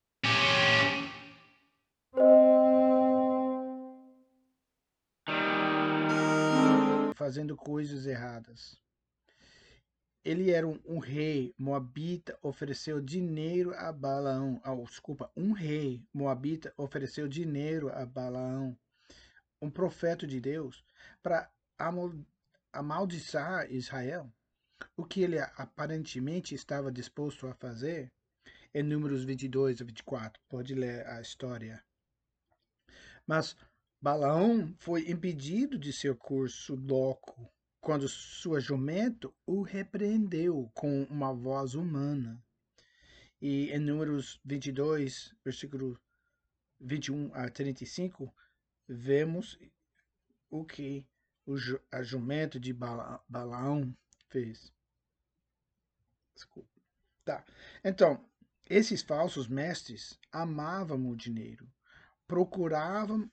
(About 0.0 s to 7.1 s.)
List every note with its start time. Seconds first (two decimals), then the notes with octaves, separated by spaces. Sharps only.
0.25 C#4 G4
2.17 C4 C5 D#5
5.28 D#3 G3
6.09 A#4
6.52 D3 G#3 C4 D4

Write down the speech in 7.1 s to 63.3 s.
fazendo coisas erradas ele era um, um, rei moabita, ofereceu dinheiro a Balaão. Oh, desculpa, um rei moabita ofereceu dinheiro a Balaão, um profeta de Deus, para amaldiçoar Israel. O que ele aparentemente estava disposto a fazer, em Números 22 a 24, pode ler a história. Mas Balaão foi impedido de seu curso louco quando sua jumento o repreendeu com uma voz humana. E em Números 22, versículo 21 a 35, vemos o que o, a jumento de Balaão fez. Desculpa. Tá. Então, esses falsos mestres amavam o dinheiro procuravam